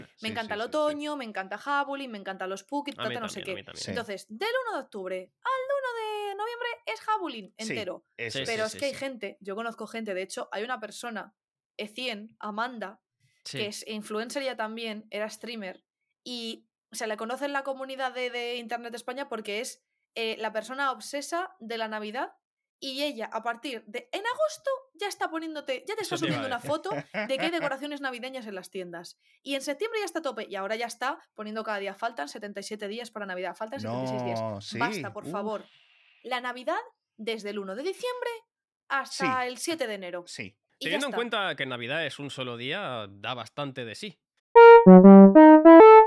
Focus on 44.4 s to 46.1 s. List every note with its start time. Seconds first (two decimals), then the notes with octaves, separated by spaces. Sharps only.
44.55 A#4
44.86 F#3
45.04 G3
45.35 D#4
45.65 E4
45.80 A4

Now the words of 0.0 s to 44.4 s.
Me sí, encanta sí, el sí, otoño, me encanta Halloween, me encanta los spooky, tata no sé qué. Entonces, del 1 de octubre al 1 de noviembre es Halloween entero. eso Sí, es. Pero sí, es que hay sí. gente, yo conozco gente, de hecho, hay una persona, E100, Amanda, Sí. que es influencer ya también, era streamer, y se le conoce en la comunidad de, de Internet de España porque es eh, la persona obsesa de la Navidad. Y ella, a partir de. En agosto ya está poniéndote. Ya te está subiendo una foto de que hay decoraciones navideñas en las tiendas. Y en septiembre ya está a tope. Y ahora ya está poniendo cada día. Faltan 77 días para Navidad. Faltan 76 días. No, sí. Basta, por favor. La Navidad desde el 1 de diciembre hasta Sí. el 7 de enero. Sí. Teniendo en cuenta que Navidad es un solo día, da bastante de sí,